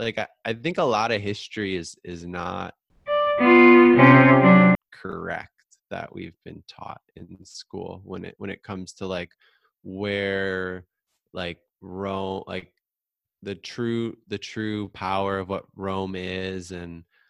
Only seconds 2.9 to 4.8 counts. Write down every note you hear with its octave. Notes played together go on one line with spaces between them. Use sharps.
D5
B3 F4
C3 C#4
F#3 D4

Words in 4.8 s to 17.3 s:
correct that we've been taught in school when it when it comes to like where like Rome, like the true the true power of what Rome is and